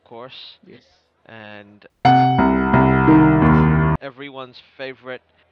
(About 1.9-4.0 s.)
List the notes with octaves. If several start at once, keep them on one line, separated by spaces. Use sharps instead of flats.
C3 F#5
C2
C2
D#3
D#2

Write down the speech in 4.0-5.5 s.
everyone's favorite